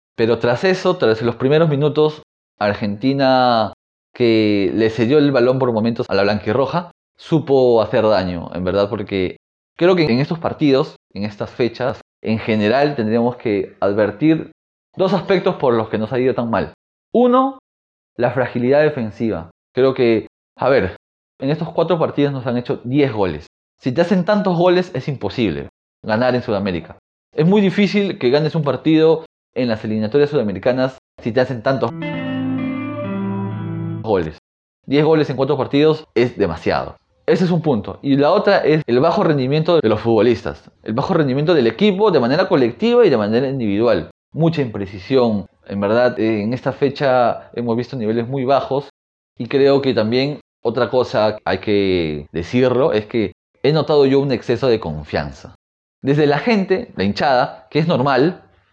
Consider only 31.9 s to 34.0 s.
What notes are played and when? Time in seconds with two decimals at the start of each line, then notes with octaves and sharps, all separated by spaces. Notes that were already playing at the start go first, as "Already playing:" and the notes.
Already playing: E3
32.02 D4
32.12 A2 C4
32.58 A2 D4
33.04 A2 G3
33.51 E3